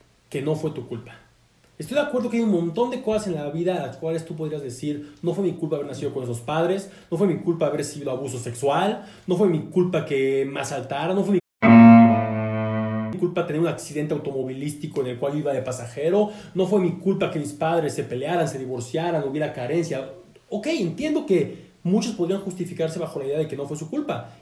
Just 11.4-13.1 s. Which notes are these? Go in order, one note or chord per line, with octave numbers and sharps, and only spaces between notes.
A#2
A2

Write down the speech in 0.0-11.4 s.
que no fue tu culpa. Estoy de acuerdo que hay un montón de cosas en la vida a las cuales tú podrías decir, no fue mi culpa haber nacido con esos padres, no fue mi culpa haber sido abuso sexual, no fue mi culpa que me asaltaran, no fue mi